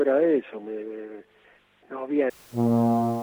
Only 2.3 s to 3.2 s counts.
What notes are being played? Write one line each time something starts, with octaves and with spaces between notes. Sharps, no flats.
A#2